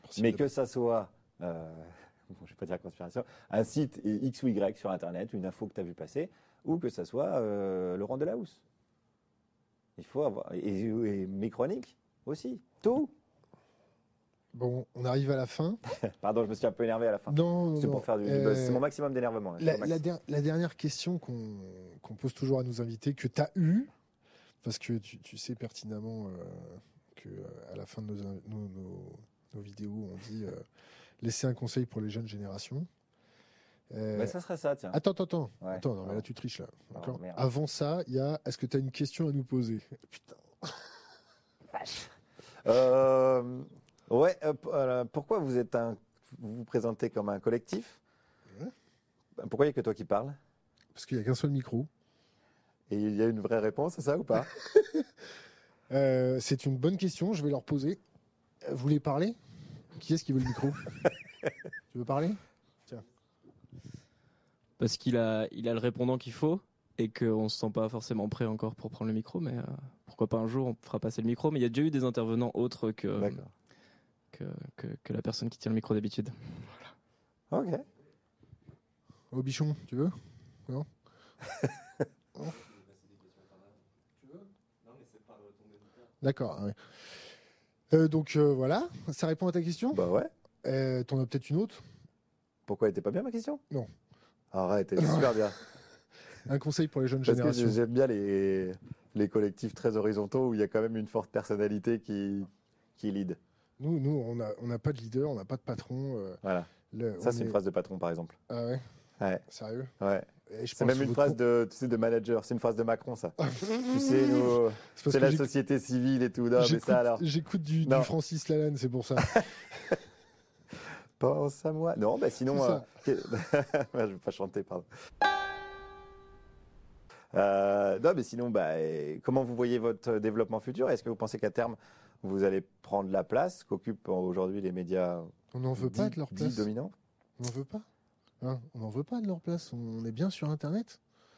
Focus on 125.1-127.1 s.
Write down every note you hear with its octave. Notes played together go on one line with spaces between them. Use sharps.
G4 G#5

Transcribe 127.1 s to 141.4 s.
Euh, non, mais sinon, bah, comment vous voyez votre développement futur? Est-ce que vous pensez qu'à terme, vous allez prendre la place qu'occupent aujourd'hui les médias On n'en veut pas de leur place. dominants? On n'en veut pas. Hein on n'en veut pas de leur place. On est bien sur Internet.